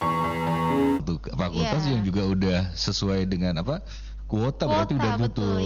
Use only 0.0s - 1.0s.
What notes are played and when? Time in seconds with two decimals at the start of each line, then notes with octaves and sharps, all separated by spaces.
0.01 E2 C#6
0.24 E2
0.47 E2
0.70 C#3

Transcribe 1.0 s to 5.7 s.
fakultas yeah. yang juga udah sesuai dengan apa? Kuota, kuota berarti udah tutup.